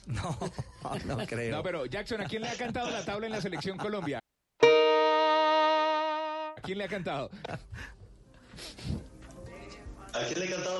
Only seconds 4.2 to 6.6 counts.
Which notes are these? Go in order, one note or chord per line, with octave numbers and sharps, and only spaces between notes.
D#4 A#4